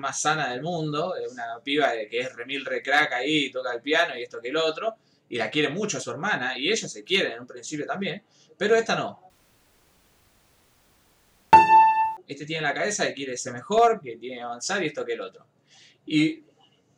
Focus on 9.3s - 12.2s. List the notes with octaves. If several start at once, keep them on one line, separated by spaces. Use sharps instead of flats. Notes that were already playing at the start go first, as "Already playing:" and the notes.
A5